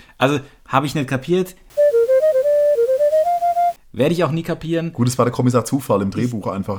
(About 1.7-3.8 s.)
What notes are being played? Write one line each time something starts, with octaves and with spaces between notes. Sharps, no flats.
D5
A#4
C5
D#5
C5
D5
A#4
C5
D5
D#5
F5
F5
F5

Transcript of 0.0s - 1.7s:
Also habe ich nicht kapiert,